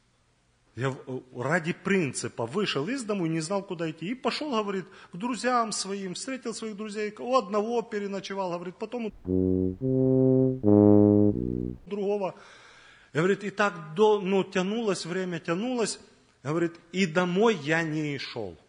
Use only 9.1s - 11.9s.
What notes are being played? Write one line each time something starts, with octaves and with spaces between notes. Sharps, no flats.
F#2
C3
G#2
B1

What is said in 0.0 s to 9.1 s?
Я ради принципа вышел из дому и не знал, куда идти. И пошел, говорит, к друзьям своим, встретил своих друзей, у одного переночевал, говорит, потом у